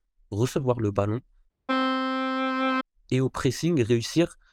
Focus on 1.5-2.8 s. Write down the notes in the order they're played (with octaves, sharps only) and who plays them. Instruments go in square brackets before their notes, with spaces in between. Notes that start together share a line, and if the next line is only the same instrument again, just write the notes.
[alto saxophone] C4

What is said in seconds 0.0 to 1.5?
recevoir le ballon